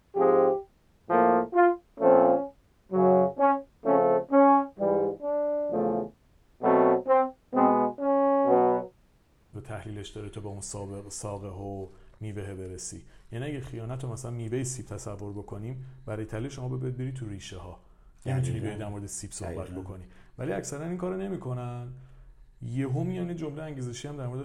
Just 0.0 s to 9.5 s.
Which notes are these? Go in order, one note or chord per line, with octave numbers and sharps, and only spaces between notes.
G#2 F3 G#3 C4 G4
A2 F3 A#3
F4
A#2 F3 A3 C4 C#4
F#2 C#3 F#3
C#4
C#3 F3 A3 C4 C#4
C#4
G#2 E3 G3
D4
E2 C#3 F3 A3
B2 F#3 A3 C4
C4
B2 G#3 B3 C4
C#4
B2 F#3 B3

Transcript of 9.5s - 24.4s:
به تحلیلش داره تو با اون سابق ساقه و میوه برسی. یعنی اگه خیانت رو مثلا میوه سیب تصور بکنیم برای تحلیل شما باید بری تو ریشه ها نمی‌تونی بیای در مورد سیب صحبت بکنی. ولی اکثرا این کارو نمی‌کنن. یهو میان جمله انگیزشی هم در مورد